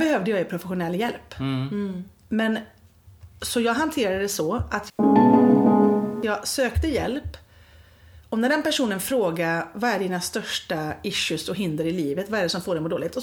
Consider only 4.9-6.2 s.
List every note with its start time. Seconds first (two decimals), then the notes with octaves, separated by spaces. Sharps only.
4.99 G#3 C#4
5.16 B2 A5
5.33 G#3 B3 A5
5.49 C#3
5.66 G#3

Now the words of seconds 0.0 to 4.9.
behövde jag ju professionell hjälp. Mm. Men så jag hanterade det så att